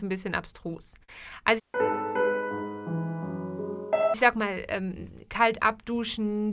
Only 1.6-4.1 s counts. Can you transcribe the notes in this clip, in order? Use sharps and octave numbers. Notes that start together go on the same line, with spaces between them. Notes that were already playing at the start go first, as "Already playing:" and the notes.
B4
G#2 A4
G#3 B4
G#2
E3
F#2
G#3
E5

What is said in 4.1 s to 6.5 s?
ich sag mal, ähm, kalt abduschen,